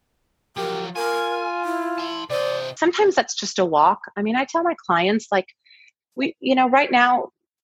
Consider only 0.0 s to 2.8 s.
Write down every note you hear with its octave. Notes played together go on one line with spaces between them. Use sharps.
F3 F#3 G4 A#4
F4 A#4 G#5
E4
A5 C6
C3 C5 D5 D#5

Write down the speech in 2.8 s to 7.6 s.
Sometimes that's just a walk. I mean, I tell my clients, like, we, you know, right now,